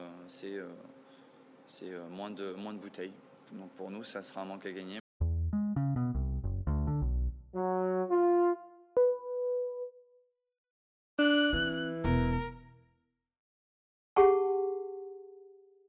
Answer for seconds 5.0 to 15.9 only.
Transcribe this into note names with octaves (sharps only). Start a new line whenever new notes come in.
E2
G#3
C#3
B2
C2
F#1
D2
D3
B1
F#3
F4
B4
D4 F#6
E3 C4
E1 A#4
G4 G#4 F#5 A5 C6 C#6